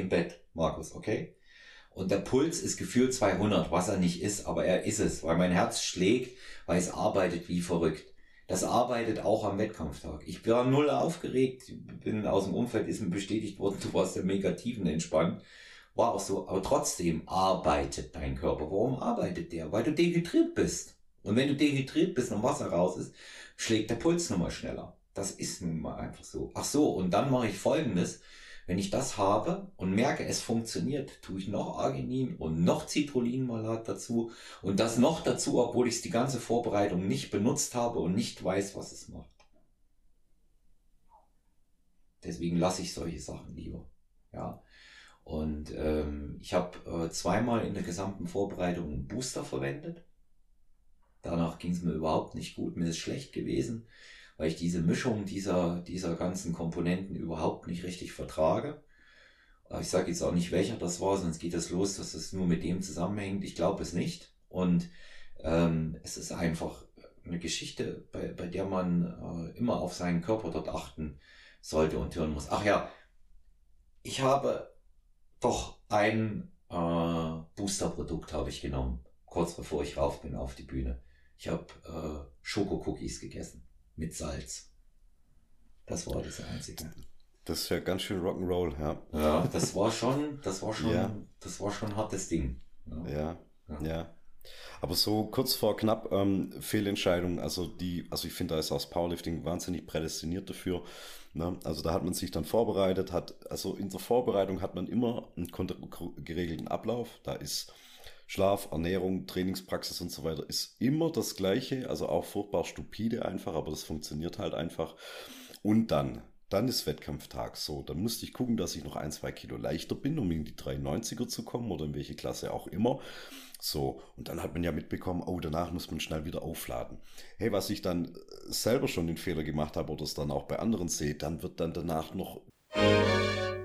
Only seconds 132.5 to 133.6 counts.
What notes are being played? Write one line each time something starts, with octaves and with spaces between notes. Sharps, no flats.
G1 G#3 D#4 A#4 C5 D#5
F#4 C#5 D5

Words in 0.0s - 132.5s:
im Bett, Markus, okay? Und der Puls ist gefühlt 200, was er nicht ist, aber er ist es, weil mein Herz schlägt, weil es arbeitet wie verrückt. Das arbeitet auch am Wettkampftag. Ich war null aufgeregt, bin aus dem Umfeld, ist mir bestätigt worden, du warst der Megativen entspannt. War auch so, aber trotzdem arbeitet dein Körper. Warum arbeitet der? Weil du dehydriert bist. Und wenn du dehydriert bist und Wasser raus ist, schlägt der Puls nochmal schneller. Das ist nun mal einfach so. Ach so, und dann mache ich folgendes. Wenn ich das habe und merke, es funktioniert, tue ich noch Arginin und noch Citrulinmalat dazu und das noch dazu, obwohl ich die ganze Vorbereitung nicht benutzt habe und nicht weiß, was es macht. Deswegen lasse ich solche Sachen lieber. Ja. Und ähm, ich habe äh, zweimal in der gesamten Vorbereitung einen Booster verwendet. Danach ging es mir überhaupt nicht gut, mir ist schlecht gewesen weil ich diese Mischung dieser, dieser ganzen Komponenten überhaupt nicht richtig vertrage. Ich sage jetzt auch nicht, welcher das war, sonst geht es los, dass es nur mit dem zusammenhängt. Ich glaube es nicht. Und ähm, es ist einfach eine Geschichte, bei, bei der man äh, immer auf seinen Körper dort achten sollte und hören muss. Ach ja, ich habe doch ein äh, Booster-Produkt habe ich genommen, kurz bevor ich rauf bin auf die Bühne. Ich habe äh, Schoko-Cookies gegessen mit Salz. Das war das Einzige. Das ist ja ganz schön Rock'n'Roll, ja. Ja, das war schon, das war schon, ja. das war schon ein hartes Ding. Ja. ja. ja. ja. Aber so kurz vor knapp ähm, Fehlentscheidung, also die, also ich finde, da ist auch das Powerlifting wahnsinnig prädestiniert dafür. Ne? Also da hat man sich dann vorbereitet, hat, also in der Vorbereitung hat man immer einen geregelten Ablauf. Da ist Schlaf, Ernährung, Trainingspraxis und so weiter ist immer das Gleiche, also auch furchtbar stupide einfach, aber das funktioniert halt einfach. Und dann, dann ist Wettkampftag so. Dann musste ich gucken, dass ich noch ein, zwei Kilo leichter bin, um in die 93er zu kommen oder in welche Klasse auch immer. So, und dann hat man ja mitbekommen, oh, danach muss man schnell wieder aufladen. Hey, was ich dann selber schon den Fehler gemacht habe oder es dann auch bei anderen sehe, dann wird dann danach noch